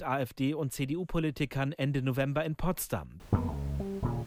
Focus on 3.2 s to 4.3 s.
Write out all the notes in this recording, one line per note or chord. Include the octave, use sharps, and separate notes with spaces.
G1 F2 A#3 B3
C#2
G3
D#1 A#2 C#3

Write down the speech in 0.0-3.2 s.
AfD und CDU-Politikern Ende November in Potsdam.